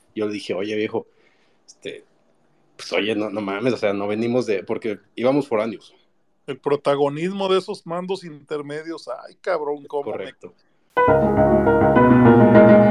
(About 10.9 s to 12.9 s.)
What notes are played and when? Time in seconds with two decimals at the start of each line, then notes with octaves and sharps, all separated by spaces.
10.97 B4
11.08 C#2 A#4
11.22 G#3
11.27 G#4
11.37 C#2
11.47 F#4
11.51 G#3
11.66 C#2 A#4
11.81 C#2
11.96 B2 B4
12.10 B2
12.25 A#2 A#4
12.40 G#3
12.54 G#3 A#4
12.69 G#3